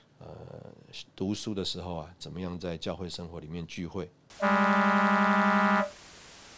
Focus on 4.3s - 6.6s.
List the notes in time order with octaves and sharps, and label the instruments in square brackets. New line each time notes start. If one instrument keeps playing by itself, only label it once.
[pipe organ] G3 G#3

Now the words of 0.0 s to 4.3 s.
呃读书的时候啊，怎么样在教会生活里面聚会